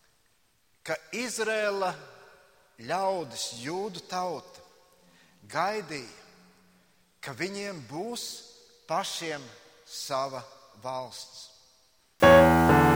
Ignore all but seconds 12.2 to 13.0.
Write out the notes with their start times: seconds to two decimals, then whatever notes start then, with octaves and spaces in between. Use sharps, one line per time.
12.22 E2 C#5
12.69 D3